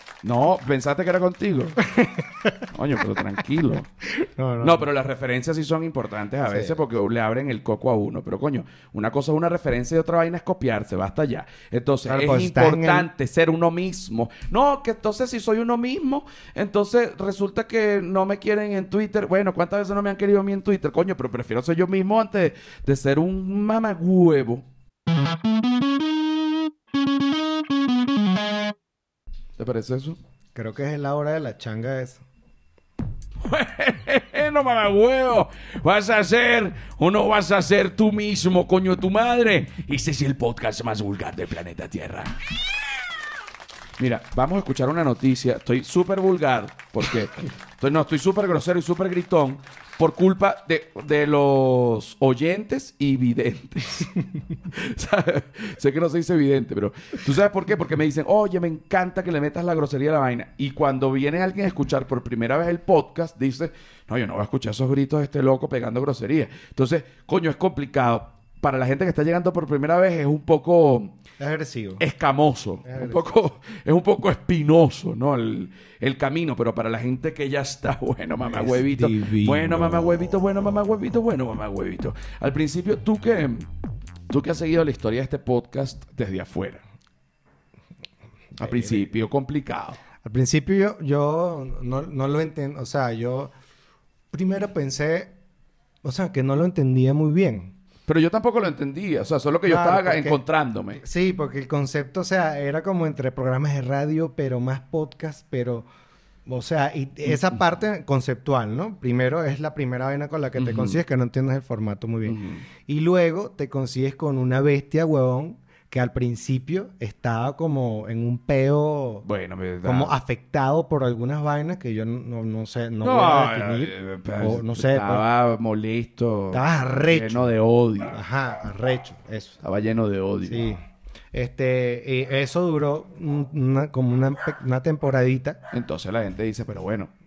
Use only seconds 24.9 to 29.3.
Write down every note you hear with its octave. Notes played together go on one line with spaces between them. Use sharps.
E3
C#3
E3
A3
B3
C#4
D#4
C#4
C#4
C#4
D#4
C#4
B3
C#4
G#3
F#3
G#3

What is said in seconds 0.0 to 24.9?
No, pensaste que era contigo. Coño, pero tranquilo. No, no. No, pero las referencias sí son importantes a Sí. veces porque le abren el coco a uno. Pero coño, una cosa es una referencia y otra vaina es copiarse, basta ya. Entonces Claro, es pues, el- importante ser uno mismo. No, que entonces si soy uno mismo, entonces resulta que no me quieren en Twitter. Bueno, ¿cuántas veces no me han querido a mí en Twitter? Coño, pero prefiero ser yo mismo antes de ser un mamagüevo.